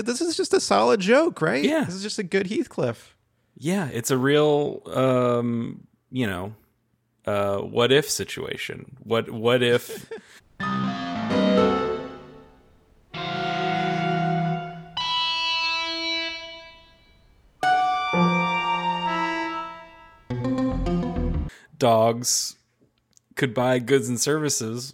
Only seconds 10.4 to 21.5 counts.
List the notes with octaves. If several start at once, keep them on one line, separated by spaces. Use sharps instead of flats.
C3 G3 D#6 A6
C4 F5
A1 A3
G3 A#3 C4 D4 B4 D#5
D2 C4 F#4 A4 E6
E3 F#4 C5 F5 F#5
E5 B5
F#5 D6
F3 A#5
E4
B2
C4
C4
F1
F3
B3
E1
D2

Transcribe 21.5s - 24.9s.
dogs could buy goods and services?